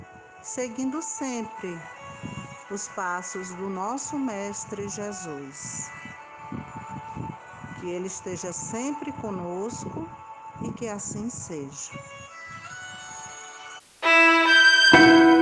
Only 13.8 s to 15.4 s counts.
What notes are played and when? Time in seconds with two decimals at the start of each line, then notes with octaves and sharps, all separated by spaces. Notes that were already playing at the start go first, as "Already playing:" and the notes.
14.04 E4
14.48 G6
14.93 E4 B4 F#5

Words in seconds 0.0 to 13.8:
seguindo sempre os passos do nosso Mestre Jesus que Ele esteja sempre conosco e que assim seja.